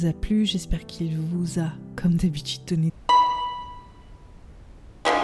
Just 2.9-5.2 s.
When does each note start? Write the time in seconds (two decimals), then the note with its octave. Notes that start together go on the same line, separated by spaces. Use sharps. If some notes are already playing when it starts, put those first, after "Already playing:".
3.09 B5
5.05 D3 F3 G3 G#3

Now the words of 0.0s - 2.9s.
a plu, j'espère qu'il vous a, comme d'habitude, donné